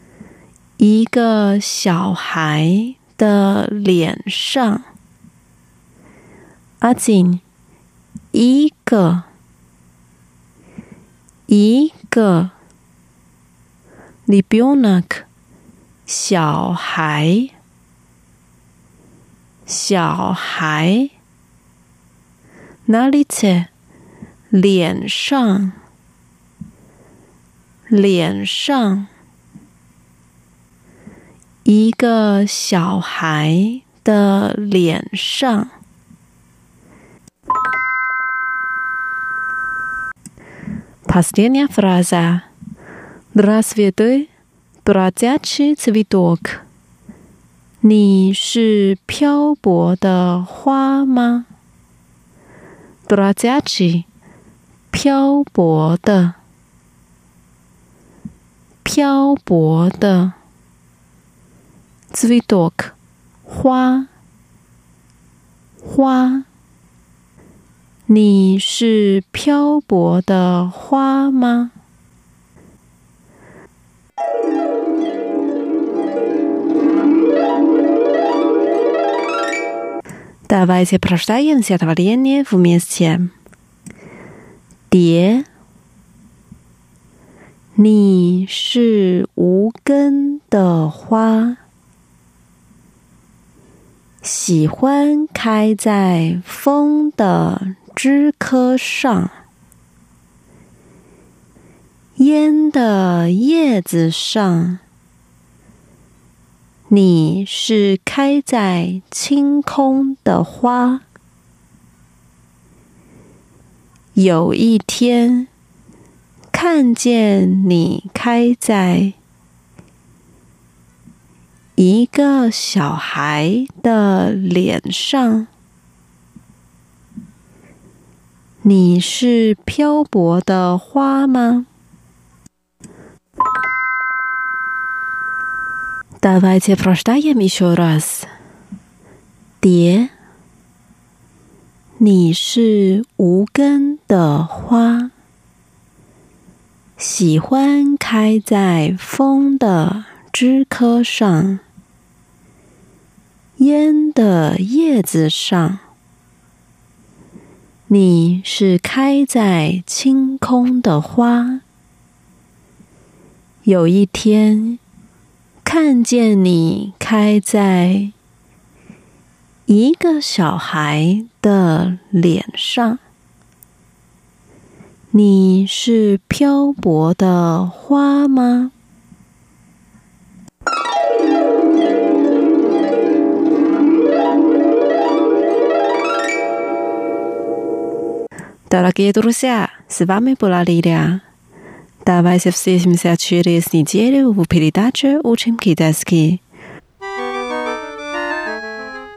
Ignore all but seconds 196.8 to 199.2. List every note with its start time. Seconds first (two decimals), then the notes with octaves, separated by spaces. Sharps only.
197.01 G4 B5
197.18 B3 C#6
197.33 B3 D6
197.50 D#4 C#6
197.66 A4 D6
197.81 D4
197.98 D4 D6
198.13 F4 A#5
198.30 D#4 A5
198.46 A3 G#5
198.62 A3
198.78 C4
198.94 G#4